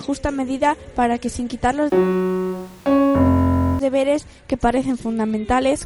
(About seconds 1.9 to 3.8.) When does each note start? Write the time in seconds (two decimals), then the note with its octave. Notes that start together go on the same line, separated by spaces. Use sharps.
1.92 F#3
2.86 C#4
3.15 F1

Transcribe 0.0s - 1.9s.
justa medida para que sin quitar los